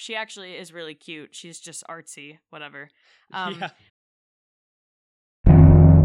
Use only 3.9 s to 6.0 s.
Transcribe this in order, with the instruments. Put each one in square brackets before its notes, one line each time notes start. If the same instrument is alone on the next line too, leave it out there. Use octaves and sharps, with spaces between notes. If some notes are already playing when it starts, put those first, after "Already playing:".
[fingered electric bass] F1 D#3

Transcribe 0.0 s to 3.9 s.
She actually is really cute. She's just artsy, whatever. Um, yeah.